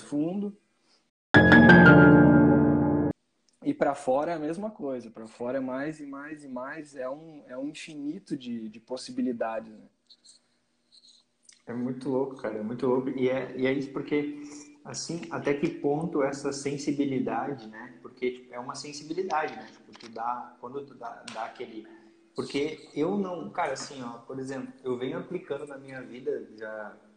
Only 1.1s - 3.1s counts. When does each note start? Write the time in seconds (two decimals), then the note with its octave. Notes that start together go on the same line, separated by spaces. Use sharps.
1.34 F1 G#6
1.52 D#2 G#6
1.69 F3 G6
1.86 D3 F6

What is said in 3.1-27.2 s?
E para fora é a mesma coisa. Para fora é mais e mais e mais. É um, é um infinito de, de possibilidades. Né? É muito louco, cara. É muito louco. E é, e é isso porque, assim, até que ponto essa sensibilidade, né? Porque tipo, é uma sensibilidade, né? Tipo, tu dá, quando tu dá, dá aquele. Porque eu não. Cara, assim, ó, por exemplo, eu venho aplicando na minha vida já,